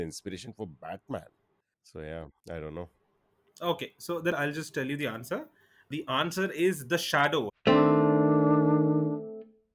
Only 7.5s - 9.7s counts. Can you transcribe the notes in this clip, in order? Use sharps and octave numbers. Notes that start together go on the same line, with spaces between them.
D#3 A3 C4 D4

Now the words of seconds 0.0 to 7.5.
inspiration for batman so yeah i don't know Okay, so then I'll just tell you the answer. The answer is The Shadow.